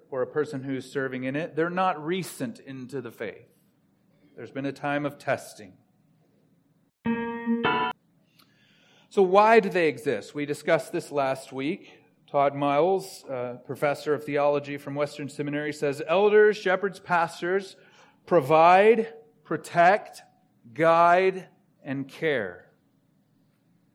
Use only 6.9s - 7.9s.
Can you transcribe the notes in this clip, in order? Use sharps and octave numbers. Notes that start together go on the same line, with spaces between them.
A#3
A4 F#5 B5 F6